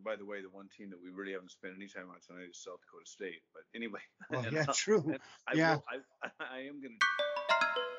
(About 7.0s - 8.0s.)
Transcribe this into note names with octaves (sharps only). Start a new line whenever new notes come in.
C#6 D6 F#6 G6 B6 C#7
D5
B5
D#5 E5 A#5 C6 F6 C7
E6 F6 G#6 D#7
B4